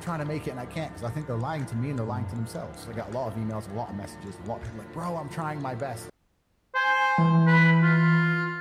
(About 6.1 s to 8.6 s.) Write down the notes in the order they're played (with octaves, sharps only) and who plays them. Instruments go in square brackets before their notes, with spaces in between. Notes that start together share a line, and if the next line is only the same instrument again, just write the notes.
[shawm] C5 [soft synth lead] G#5
[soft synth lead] E3
[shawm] B4
F4